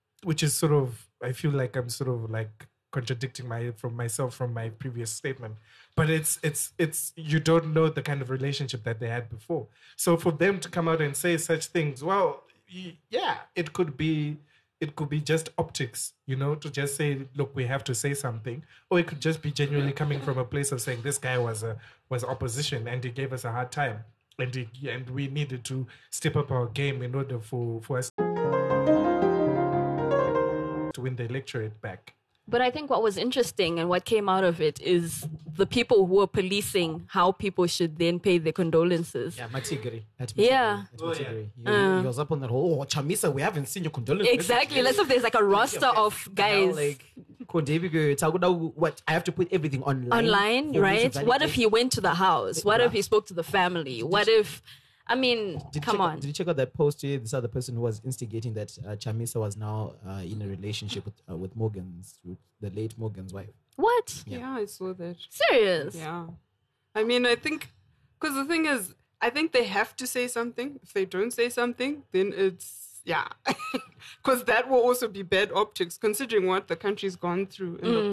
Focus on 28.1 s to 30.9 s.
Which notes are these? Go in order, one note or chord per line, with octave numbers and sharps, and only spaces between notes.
F3 G#4
A#4
C#3
C5
C#2 C5
D#4
C#2
F4
F3 G4
D#4
C#3
F4
C#2 F4
C#2 A#4
C#5
C5
D#2 A#4
C5
D#3
D#3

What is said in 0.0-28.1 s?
which is sort of, I feel like I'm sort of like contradicting my from myself from my previous statement. But it's it's it's you don't know the kind of relationship that they had before. So for them to come out and say such things, well, yeah, it could be it could be just optics, you know, to just say, look, we have to say something, or it could just be genuinely coming from a place of saying this guy was a was opposition and he gave us a hard time, and he, and we needed to step up our game in order for for us